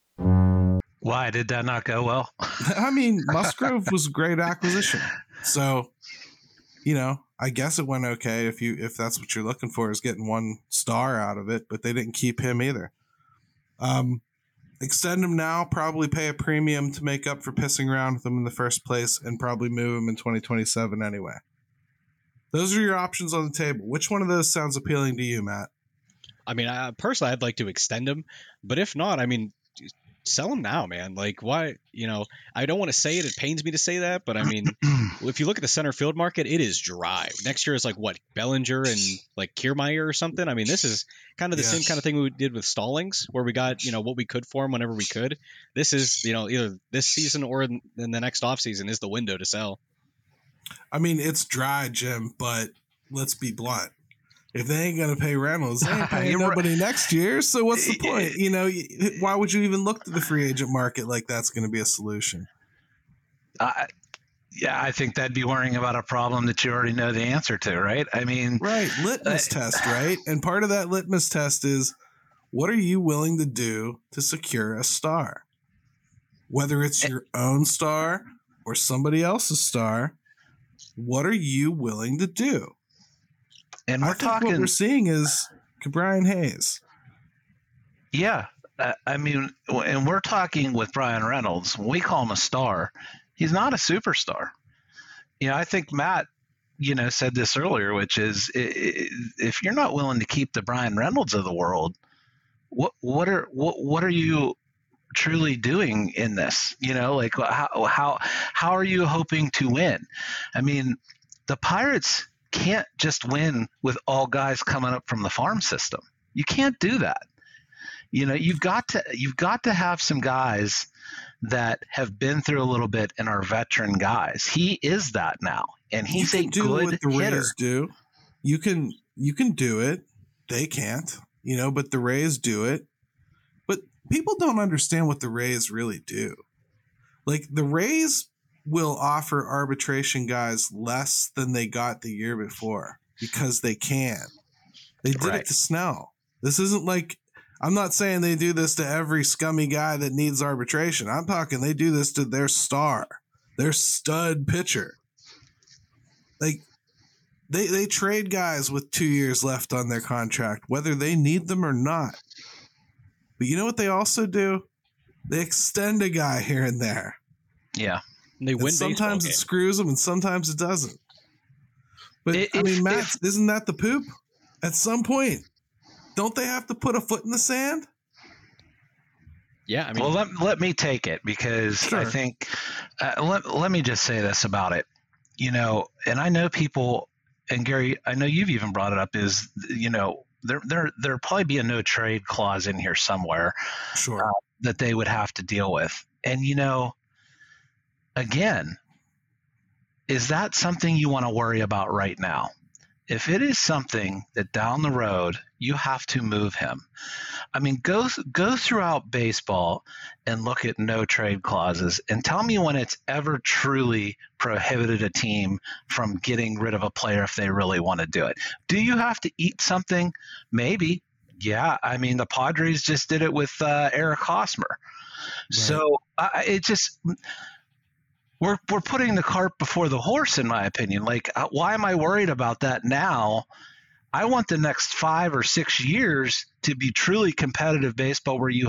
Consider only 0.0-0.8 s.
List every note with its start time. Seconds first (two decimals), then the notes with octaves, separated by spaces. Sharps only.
0.21 F#2